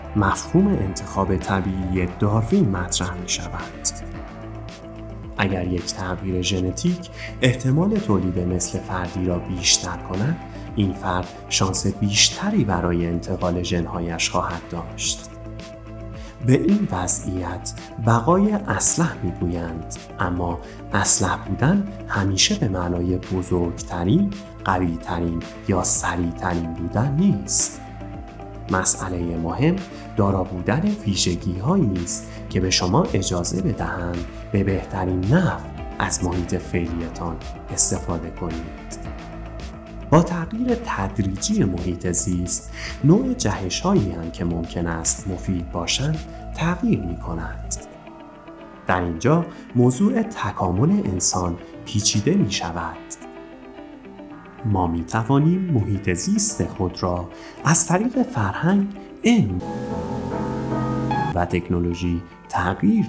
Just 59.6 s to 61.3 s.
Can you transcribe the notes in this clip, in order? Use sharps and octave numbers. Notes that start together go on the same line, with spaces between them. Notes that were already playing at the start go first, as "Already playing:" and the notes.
Already playing: E1 E2 C3 E3 A3 G#5
E1 E2 C3 E3 A3
C2 C3 E3 A3 D#4
C2 C3 E3 A3 D#4
D#3 F#3 G#5